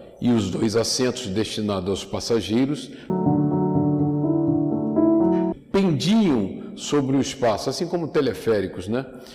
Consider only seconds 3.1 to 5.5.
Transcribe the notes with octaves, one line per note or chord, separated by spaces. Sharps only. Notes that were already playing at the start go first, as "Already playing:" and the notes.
Already playing: D3 F#3 A3
D3
F#3
D3
D3
E4
D3
A3
E4
F#3